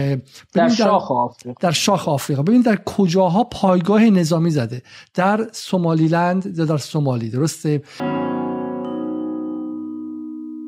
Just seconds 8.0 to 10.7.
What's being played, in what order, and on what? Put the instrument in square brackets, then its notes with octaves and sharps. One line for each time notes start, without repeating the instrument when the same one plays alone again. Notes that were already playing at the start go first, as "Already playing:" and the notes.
Already playing: [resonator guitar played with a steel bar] G#2 D#3 F#3 C#4 [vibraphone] B3
[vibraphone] D#4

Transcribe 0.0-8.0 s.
در شاخ آفریقا. در شاخ آفریقا. ببین در کجاها پایگاه نظامی زده؟ در سومالیلند یا در سومالی درسته؟